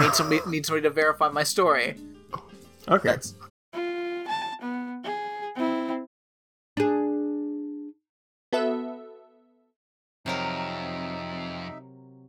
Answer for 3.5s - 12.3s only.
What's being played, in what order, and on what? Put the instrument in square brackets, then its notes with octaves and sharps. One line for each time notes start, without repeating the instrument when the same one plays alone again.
[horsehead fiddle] F4
A5
B3
G#4
C4 E4
[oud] D4 G#4
[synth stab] B3 F#4 A4 B4 E5
[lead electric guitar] F2 [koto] C3 F#3 A#4 [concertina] D#4 E5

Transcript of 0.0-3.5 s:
need somebody need somebody to verify my story. okay. That's